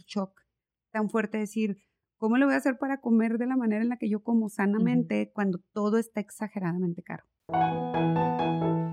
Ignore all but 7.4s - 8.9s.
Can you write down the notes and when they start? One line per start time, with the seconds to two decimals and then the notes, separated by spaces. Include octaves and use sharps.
7.49 E3 F#5
7.61 G#5
7.71 B3
7.94 E3 G#5
8.16 B3 A5
8.39 E3 G#5
8.61 E3 A4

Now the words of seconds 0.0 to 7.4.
shock tan fuerte de decir, ¿cómo le voy a hacer para comer de la manera en la que yo como sanamente cuando todo está exageradamente caro?